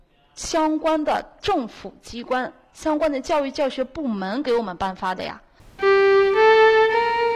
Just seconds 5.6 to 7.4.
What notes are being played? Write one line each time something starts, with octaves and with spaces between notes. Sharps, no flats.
G4
A4
A#4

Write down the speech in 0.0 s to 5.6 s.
相关的政府机关、相关的教育教学部门给我们颁发的呀。